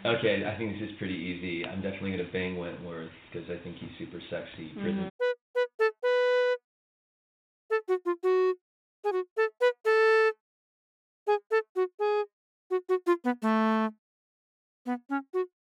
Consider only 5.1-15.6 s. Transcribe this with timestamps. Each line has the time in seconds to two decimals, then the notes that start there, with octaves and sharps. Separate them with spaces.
5.20 B4
5.55 B4
5.79 A4
6.03 B4
7.70 A4
7.88 F#4
8.06 F4
8.23 F#4
9.04 G#4
9.12 F#4
9.37 A4
9.61 B4
9.85 A4
11.27 G#4
11.51 A4
11.76 F#4
11.99 G#4
12.71 F#4
12.89 F#4
13.07 F4
13.24 B3
13.42 A3
14.86 B3
15.10 C#4
15.34 F#4